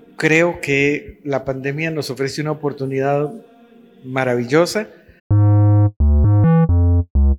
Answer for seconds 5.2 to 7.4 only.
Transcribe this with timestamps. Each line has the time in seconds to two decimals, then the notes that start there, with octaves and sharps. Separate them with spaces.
5.31 G#2
6.00 D2
6.24 G#2
6.44 E3
6.69 F2
7.15 C#2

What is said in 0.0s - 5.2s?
creo que la pandemia nos ofrece una oportunidad maravillosa